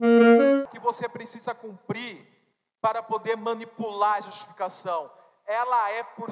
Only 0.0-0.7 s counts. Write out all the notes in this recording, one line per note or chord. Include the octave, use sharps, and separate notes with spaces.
A#3
A#3
C#4